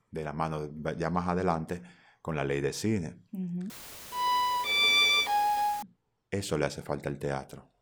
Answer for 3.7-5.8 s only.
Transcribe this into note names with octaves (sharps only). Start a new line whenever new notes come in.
B5
D6
G#5